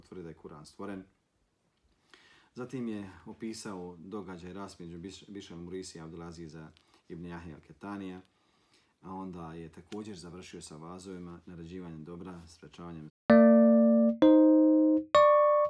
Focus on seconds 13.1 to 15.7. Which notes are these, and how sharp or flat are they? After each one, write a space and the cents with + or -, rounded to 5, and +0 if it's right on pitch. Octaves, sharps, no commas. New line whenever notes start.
A#3 -45 D5 +5
D#4 +0 C5 +0
D5 +15 C#6 +0